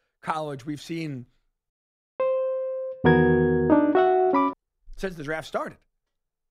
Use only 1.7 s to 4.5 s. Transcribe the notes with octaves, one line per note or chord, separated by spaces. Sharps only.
C5
E2 D#3 B3 F#4 A#4 G#6
D4 D#4
F#4 E5 F#5
C#4 B5 D6